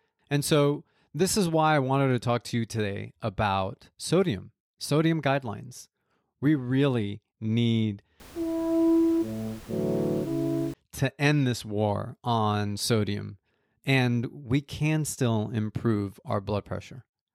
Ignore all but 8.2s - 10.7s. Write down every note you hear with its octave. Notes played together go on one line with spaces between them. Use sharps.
E4
A2
A2 D3 E3 F#3
C#3 E4